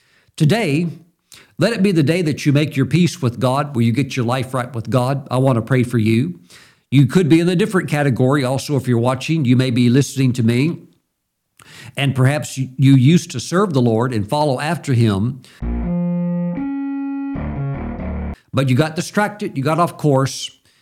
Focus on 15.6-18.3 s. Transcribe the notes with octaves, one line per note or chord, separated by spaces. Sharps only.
A#1
F3
C#4
D1
C#3
D#1
D1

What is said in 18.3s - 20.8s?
but you got distracted, you got off course,